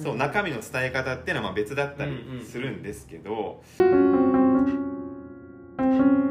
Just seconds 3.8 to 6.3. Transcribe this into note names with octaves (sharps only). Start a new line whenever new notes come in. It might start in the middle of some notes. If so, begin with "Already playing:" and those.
Already playing: F4 F#4
C#4
C4
C4
C#4
C4
C#4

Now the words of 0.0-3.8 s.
そう中身の伝え方っていうのはまあ別だったうんうんりするんですけど、